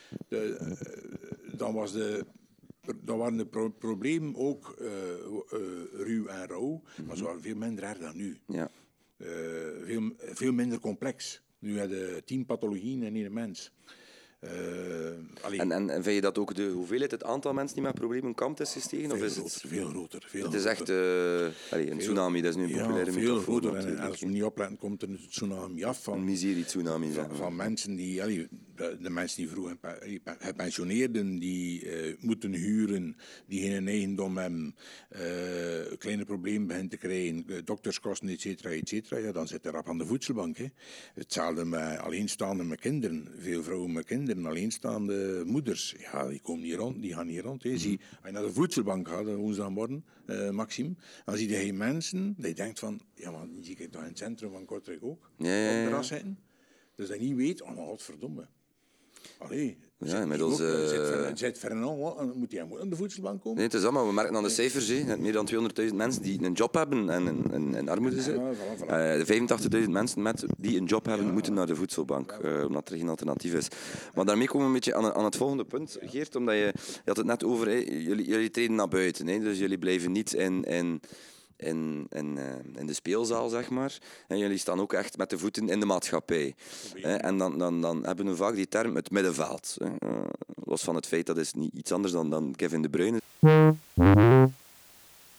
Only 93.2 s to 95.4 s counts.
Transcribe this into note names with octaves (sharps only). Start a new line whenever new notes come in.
D#3
F2
G2
G#2
A#2
C3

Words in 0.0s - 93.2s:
de, dan was de dan waren de pro problemen ook ruw en rauw, maar ze waren veel minder erg dan nu. Ja. Veel, veel minder complex. Nu hebben je tien pathologieën in één mens. Uh, en, en, vind je dat ook de hoeveelheid, het aantal mensen die met problemen kampt is gestegen? Veel of is groter, het... veel groter. Veel het is echt uh, een tsunami, dat is nu een populaire ja, veel groter. En, als we niet opletten, komt er een tsunami af van... Een miserie-tsunami. Van, van, mensen die... Allee, de, de, mensen die vroeg gepensioneerden, die uh, moeten huren, die geen eigendom hebben, uh, kleine problemen beginnen te krijgen, dokterskosten, et cetera, et cetera, ja, dan zit er op aan de voedselbank. Hè. Hetzelfde met alleenstaande met kinderen. Veel vrouwen met kinderen alleenstaande moeders, ja, die komen niet rond, die gaan niet rond. Hè. Zie, als je naar de voedselbank gaat, woensdagmorgen, uh, Maxime, dan zie je mensen, die denkt van, ja, maar die zie ik toch in het centrum van Kortrijk ook, ja, ja, ja. op terras zitten. Dus dat niet weet, oh, wat verdomme. Allee, ja, inmiddels... Uh, zit Fernand, moet hij aan de voedselbank komen? Nee, het is allemaal, we merken aan de cijfers, he, meer dan 200.000 mensen die een job hebben en in, in, armoede zitten. Ja, voilà, voilà. Uh, 85.000 mensen met, die een job hebben, ja. moeten naar de voedselbank, omdat er geen alternatief is. Maar daarmee komen we een beetje aan, aan het volgende punt, Geert, omdat je, je had het net over, he, jullie, jullie treden naar buiten, he, dus jullie blijven niet in... in in, in, uh, in de speelzaal, zeg maar. En jullie staan ook echt met de voeten in de maatschappij. En dan, dan, dan hebben we vaak die term het middenveld. Uh, los van het feit dat is niet iets anders dan, dan Kevin De Bruyne,